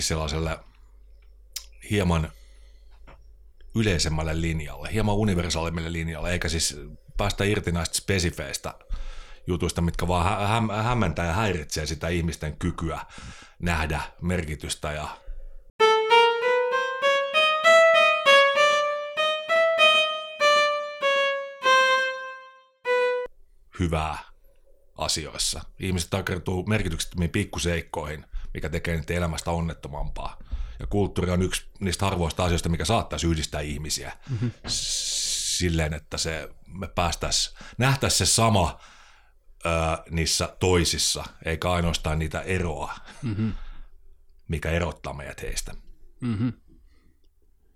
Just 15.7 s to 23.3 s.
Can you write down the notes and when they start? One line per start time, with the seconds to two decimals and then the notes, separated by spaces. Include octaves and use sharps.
15.80 A4
16.10 A#4
16.42 B4
16.72 C5
17.02 C#5
17.34 D#5
17.64 E5
17.94 D#5
18.26 C#5
18.56 D5
19.17 D#5
19.49 E5
19.79 D#5
20.40 D5
21.01 C#5
21.64 C5
22.86 B4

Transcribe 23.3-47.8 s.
hyvää asioissa. Ihmiset takertuu merkityksettömiin pikkuseikkoihin, mikä tekee niiden elämästä onnettomampaa. Ja kulttuuri on yksi niistä harvoista asioista, mikä saattaisi yhdistää ihmisiä mm-hmm. silleen, että se, me päästäisiin, nähtäisiin se sama ö, niissä toisissa, eikä ainoastaan niitä eroa, mm-hmm. mikä erottaa meidät heistä. Mm-hmm.